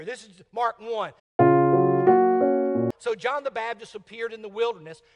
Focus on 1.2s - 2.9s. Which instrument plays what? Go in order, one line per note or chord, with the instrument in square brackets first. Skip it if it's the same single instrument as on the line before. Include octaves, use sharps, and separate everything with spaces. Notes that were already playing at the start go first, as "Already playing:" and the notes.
[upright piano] C#3 F4
F#3
A#3 F#4
C#4
A#2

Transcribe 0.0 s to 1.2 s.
This is Mark 1.